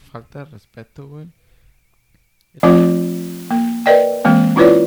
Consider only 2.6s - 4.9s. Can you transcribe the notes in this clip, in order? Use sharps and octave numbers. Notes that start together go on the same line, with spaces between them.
F3 A3 C4 F4 C#5 D6
A#3
A#4 B4 D5 D#5 G5
E3 G#3 A#3 C4
C#4 E4 F4 B4 C#5 D5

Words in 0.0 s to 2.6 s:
falta de respeto, güey. Y